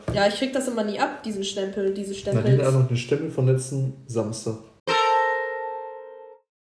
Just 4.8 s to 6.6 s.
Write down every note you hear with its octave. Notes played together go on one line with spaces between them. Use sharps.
A4 A#4 C5